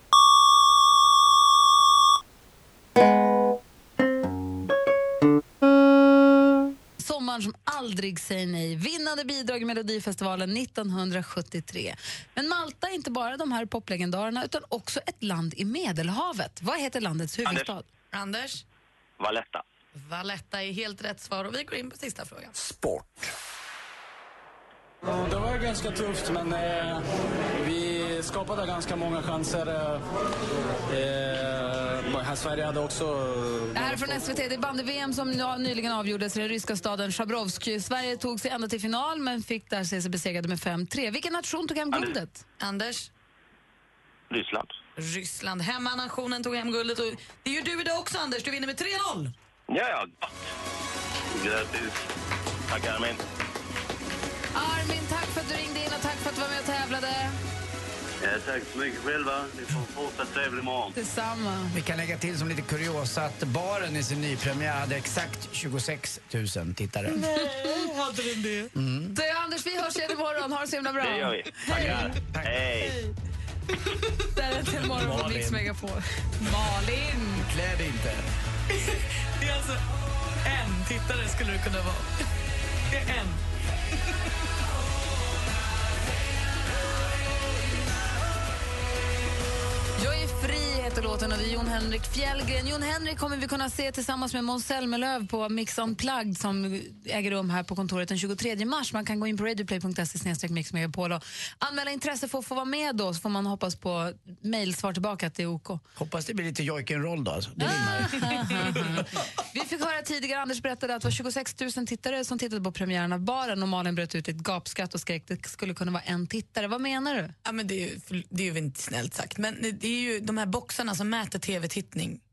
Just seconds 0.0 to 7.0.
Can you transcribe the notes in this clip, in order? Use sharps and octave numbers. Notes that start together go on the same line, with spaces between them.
C#6 D6
G#3 B3
C4
F#2
C#5
C#5
D3
C#4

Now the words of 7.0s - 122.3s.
Sommaren som aldrig säger nej. Vinnande bidrag i Melodifestivalen 1973. Men Malta är inte bara de här poplegendarerna utan också ett land i Medelhavet. Vad heter landets huvudstad? Anders? Valletta. Valletta är helt rätt svar och vi går in på sista frågan. Sport. Det var ganska tufft, men eh, vi skapade ganska många chanser. Eh, eh, Sverige hade också... Det här är från SVT. Det är bandy-VM som ny- nyligen avgjordes i den ryska staden Chabrovsk. Sverige tog sig ända till final men fick där se sig besegrade med 5-3. Vilken nation tog hem guldet? Anders? Ryssland. Ryssland. Hemmanationen tog hem guldet och det gör du idag också Anders. Du vinner med 3-0. Ja, ja. Grattis. Tack Armin. Armin, tack för att du ringde in och tack för att du var med och tävlade. Ja, tack så mycket själva. Ni får en fortsatt trevlig morgon. Detsamma. Vi kan lägga till som lite kuriosa att baren i sin nypremiär hade exakt 26 000 tittare. hade den det? Mm. Du, Anders, vi hörs igen imorgon. Ha det så himla bra. Det gör vi. Tackar. Hej. Där är till morgon på. Mix Megapol. Malin! Klä dig inte. Det är alltså en tittare skulle det kunna vara. Det är en. Låten är Jon Henrik Fjällgren. Jon Henrik kommer vi kunna se tillsammans med Måns Zelmerlöw på Mix Unplugged som äger rum här på kontoret den 23 mars. Man kan gå in på radioplay.se mixmegapol och anmäla intresse för att få vara med då så får man hoppas på mejlsvar tillbaka att det är OK. Hoppas det blir lite Jojken-roll då. Alltså. Det. Vi fick höra tidigare, Anders berättade att det var 26 000 tittare som tittade på premiären av Baren och Malin bröt ut ett gapskratt och skrek det skulle kunna vara en tittare. Vad menar du? Ja, men det, är ju, det är ju inte snällt sagt. Men det är ju de här boxarna som mäter tv-tittning.